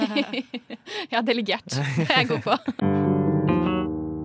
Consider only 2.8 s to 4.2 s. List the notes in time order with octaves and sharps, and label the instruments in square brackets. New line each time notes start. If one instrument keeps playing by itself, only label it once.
[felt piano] G2 [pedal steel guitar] D3
[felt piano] F#3
D#3
[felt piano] D#2 [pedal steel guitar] F3
[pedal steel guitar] F#3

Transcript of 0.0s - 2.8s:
Nei. Jeg har delegert. Det er jeg god på.